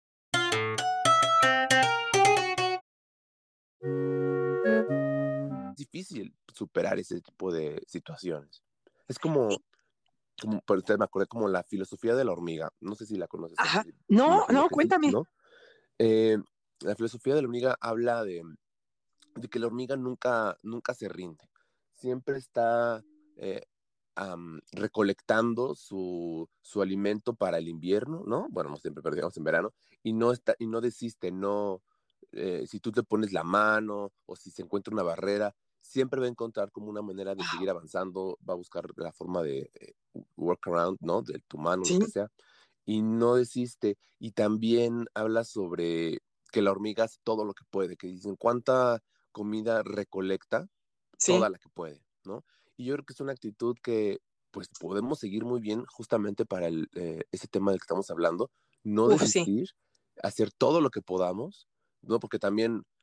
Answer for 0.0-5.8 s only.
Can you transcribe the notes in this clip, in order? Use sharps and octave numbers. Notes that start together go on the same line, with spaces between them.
F4
A2
F#5
E5
E5
C4
C4
A#4
G4
G#4
F#4
F#4
C#3 F#4 A#4
A3 C#5
C#3 D#5
F#2 G3 C4